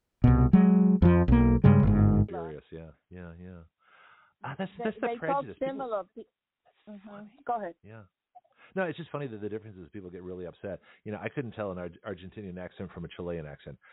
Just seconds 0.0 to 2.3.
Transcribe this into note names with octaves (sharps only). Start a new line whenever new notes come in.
C2 B2
F#3 G#3
F2 F3
B1 A#3
G2 C#3 G3 G#3
G1 G#2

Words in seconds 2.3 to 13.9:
furious. Yeah, yeah, yeah. Ah, that's They, that's the they prejudice. People- similar. Pe- Mhm. Go ahead. Yeah. No, it's just funny that the difference is people get really upset. You know, I couldn't tell an Ar- Argentinian accent from a Chilean accent